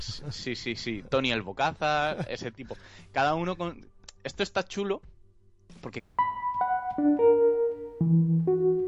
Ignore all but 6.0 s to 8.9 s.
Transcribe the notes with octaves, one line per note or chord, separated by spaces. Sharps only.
B5
F#5
D4
A#4
E3
F#4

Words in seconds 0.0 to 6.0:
sí, sí, sí. Tony el Bocaza, ese tipo. Cada uno con... Esto está chulo porque